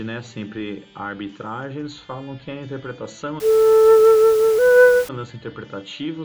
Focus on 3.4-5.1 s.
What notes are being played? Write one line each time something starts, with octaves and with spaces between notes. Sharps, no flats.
A4
B4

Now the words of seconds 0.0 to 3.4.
né, sempre a arbitragem, eles falam que é interpretação,